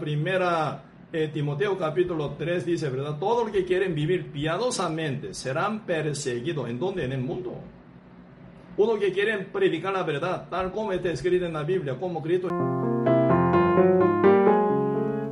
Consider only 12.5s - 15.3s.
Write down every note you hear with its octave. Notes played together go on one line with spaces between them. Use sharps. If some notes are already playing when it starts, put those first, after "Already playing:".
Already playing: F3 F4
C3
A#3
C3 E4
F2 F4
G1 F4
F3 F#3 F#4
G#2 F4
G3 A#3 G4
F#3 G#3 G#4
C#3
A3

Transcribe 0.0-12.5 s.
Primera eh, Timoteo capítulo 3 dice, ¿verdad? Todos los que quieren vivir piadosamente serán perseguidos. ¿En dónde? En el mundo Uno que quiere predicar la verdad, tal como está escrito en la Biblia, como Cristo